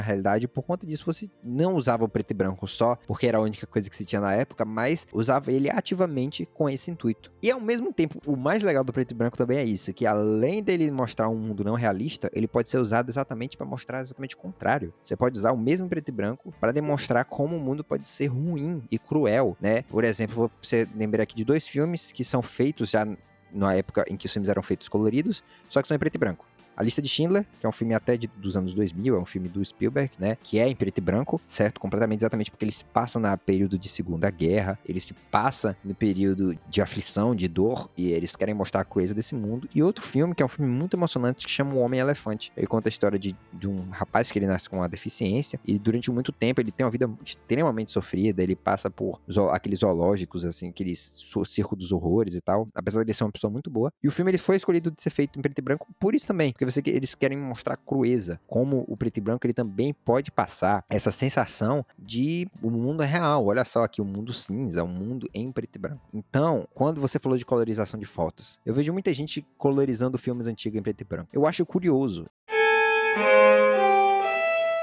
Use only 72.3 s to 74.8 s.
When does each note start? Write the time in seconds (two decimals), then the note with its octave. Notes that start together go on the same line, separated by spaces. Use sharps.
72.50 A4 G#5
73.15 G#3 C5
73.73 G4
74.22 E5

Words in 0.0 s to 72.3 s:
a realidade, e por conta disso você não usava o preto e branco só, porque era a única coisa que se tinha na época, mas usava ele ativamente com esse intuito. E ao mesmo tempo, o mais legal do preto e branco também é isso, que além dele mostrar um mundo não realista, ele pode ser usado exatamente para mostrar exatamente o contrário. Você pode usar o mesmo preto e branco para demonstrar como o mundo pode ser ruim e cruel, né? Por exemplo, você lembrar aqui de dois filmes que são feitos já na época em que os filmes eram feitos coloridos, só que são em preto e branco. A Lista de Schindler, que é um filme até de- dos anos 2000, é um filme do Spielberg, né? Que é em preto e branco, certo? Completamente exatamente porque ele se passa no período de Segunda Guerra, ele se passa no período de aflição, de dor, e eles querem mostrar a crueza desse mundo. E outro filme, que é um filme muito emocionante, que chama O Homem Elefante. Ele conta a história de, de um rapaz que ele nasce com uma deficiência, e durante muito tempo ele tem uma vida extremamente sofrida, ele passa por zo- aqueles zoológicos, assim, aqueles circo dos horrores e tal, apesar de ele ser uma pessoa muito boa. E o filme ele foi escolhido de ser feito em preto e branco por isso também, porque você, eles querem mostrar crueza, como o preto e branco ele também pode passar essa sensação de o mundo é real. Olha só aqui, o mundo cinza, o mundo em preto e branco. Então, quando você falou de colorização de fotos, eu vejo muita gente colorizando filmes antigos em preto e branco. Eu acho curioso.